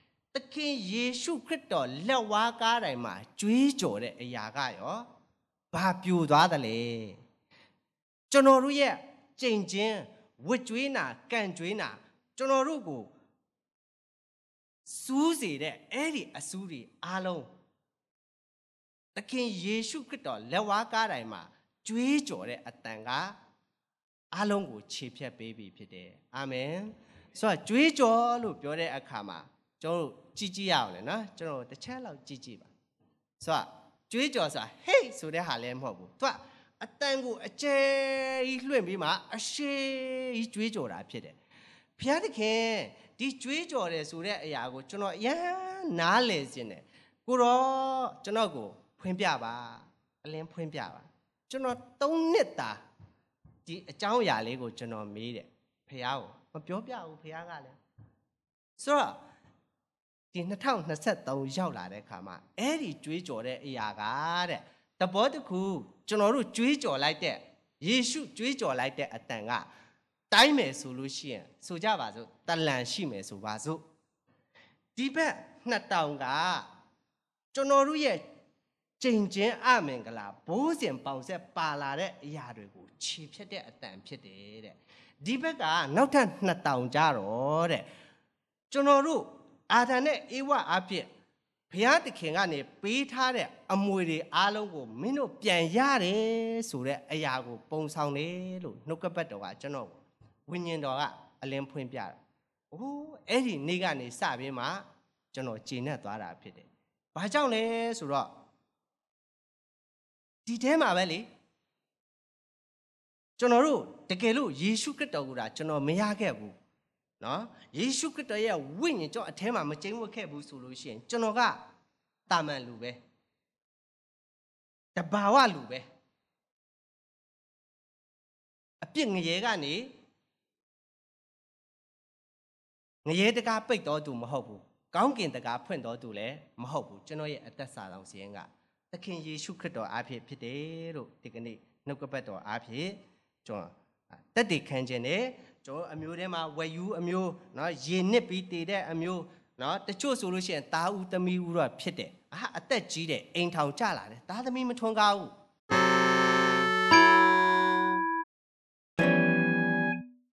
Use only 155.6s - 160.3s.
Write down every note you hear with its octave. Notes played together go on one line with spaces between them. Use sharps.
C3 F#3 A4
F#3 E4 B5 G#6 D7
E3 F3 G3 B3 C#4 D5 G#5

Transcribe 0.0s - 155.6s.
သခင်ယေရှုခရစ်တော်လက်ဝါးကားတိုင်းမှာကြွေးကြော်တဲ့အရာကရောဘာပြိုသွားတယ်လဲကျွန်တော်တို့ရဲ့ကြင်ချင်းဝစ်ကြွေးနာကန့်ကြွေးနာကျွန်တော်တို့ကိုစူးစေတဲ့အဲ့ဒီအစူးတွေအားလုံးသခင်ယေရှုခရစ်တော်လက်ဝါးကားတိုင်းမှာကြွေးကြော်တဲ့အတန်ကအားလုံးကိုခြေဖြတ်ပေးပြီဖြစ်တယ်အာမင်ဆိုတော့ကြွေးကြော်လို့ပြောတဲ့အခါမှာကျွန်တော်တို့ကြည်ကြည့်ရအောင်လေနော်ကျွန်တော်တစ်ချက်လောက်ကြည့်ကြည့်ပါဆိုတော့ကြွေးကြော်ဆိုတာဟေးဆိုတဲ့ဟာလည်းမဟုတ်ဘူးသူကအတန်ကိုအကျဲကြီးလွှင့်ပြီးမှအရှိကြီးကြွေးကြော်တာဖြစ်တယ်ဘုရားသခင်ဒီကြွေးကြော်တယ်ဆိုတဲ့အရာကိုကျွန်တော်အရန်နားလည်ခြင်းတယ်ကိုတော့ကျွန်တော်ကိုဖွင့်ပြပါအလင်းဖွင့်ပြပါကျွန်တော်၃နှစ်တာဒီအကြောင်းအရာလေးကိုကျွန်တော်မေးတယ်ဖះကိုမပြောပြဘူးဖះကလည်းဆိုတော့ဒီဒီ 2023ရောက်လာတဲ့ခါမှာအဲ့ဒီကြွေးကြော်တဲ့အရာက တဲ့တဘောတစ်ခုကျွန်တော်တို့ကြွေးကြော်လိုက်တဲ့ယေရှုကြွေးကြော်လိုက်တဲ့အတန်ကတိုင်းမယ်ဆိုလို့ရှိရင်ဆိုကြပါစို့တလန်ရှိမယ်ဆိုပါစို့ဒီဘက် 2000က ကျွန်တော်တို့ရဲ့ကျင့်ချင်းအမင်္ဂလာဘိုးစဉ်ပေါင်ဆက်ပါလာတဲ့အရာတွေကိုခြေဖြတ်တဲ့အတန်ဖြစ်တယ်တဲ့ဒီဘက်က နောက်ထပ်2000ကြတော့တဲ့ ကျွန်တော်တို့အာသန်နဲ့အေဝအဖြစ်ဘုရားသခင်ကနေပေးထားတဲ့အမွေတွေအားလုံးကိုမင်းတို့ပြန်ရတယ်ဆိုတဲ့အရာကိုပုံဆောင်တယ်လို့နှုတ်ကပတ်တော်ကကျွန်တော်ဝိညာဉ်တော်ကအလင်းဖွင့်ပြတယ်။အိုးအဲ့ဒီနေ့ကနေစပြီးမှကျွန်တော်ဂျင်းနဲ့သွားတာဖြစ်တယ်။ဘာကြောင့်လဲဆိုတော့ဒီထဲမှာပဲလေကျွန်တော်တို့တကယ်လို့ယေရှုခရစ်တော်ကကျွန်တော်မရခဲ့ဘူးနော်ယေရှုခရစ်တော်ရဲ့ဝိညာဉ်ကျွန်တော်အထဲမှာမကျင်းဝတ်ခဲ့ဘူးဆိုလို့ရှိရင်ကျွန်တော်ကတာမန်လူပဲတဘာဝလူပဲအပြစ်ငရေကနေငရေတကားပိတ်တော်သူမဟုတ်ဘူးကောင်းကင်တကားဖွင့်တော်သူလည်းမဟုတ်ဘူးကျွန်တော်ရဲ့အသက်စာဆောင်စီရင်ကသခင်ယေရှုခရစ်တော်အားဖြင့်ဖြစ်တယ်လို့ဒီကနေ့နှုတ်ကပတ်တော်အားဖြင့်ကျွန်တော်တက်တည်ခံခြင်းနဲ့ကျွန်တော်အမျိုးထဲမှာဝယ်ယူအမျိုးเนาะရေနစ်ပြီးတည်တဲ့အမျိုးเนาะတချို့ဆိုလို့ရှိရင်တာဦးသမီးဦးတော့ဖြစ်တယ်အာအသက်ကြီးတယ်အိမ်ထောင်ကြလာတယ်သားသမီးမထွန်းကားဘူး